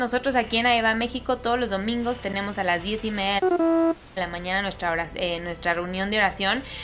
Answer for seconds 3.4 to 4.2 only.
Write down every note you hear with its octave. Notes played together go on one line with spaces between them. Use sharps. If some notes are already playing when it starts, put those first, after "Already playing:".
F#4
F4
E4